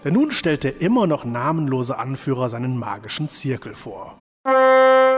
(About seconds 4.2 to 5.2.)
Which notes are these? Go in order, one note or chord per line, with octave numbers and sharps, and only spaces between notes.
C4